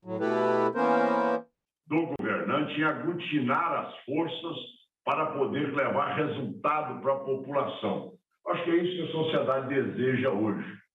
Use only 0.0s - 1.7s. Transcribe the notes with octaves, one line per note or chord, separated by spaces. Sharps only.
A2 F#3
B2 A3 E4 G4 A4 B4
E3 A#3 B3 C#4 A#4 C5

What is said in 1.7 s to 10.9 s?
do governante em aglutinar as forças para poder levar resultado para a população. Acho que é isso que a sociedade deseja hoje,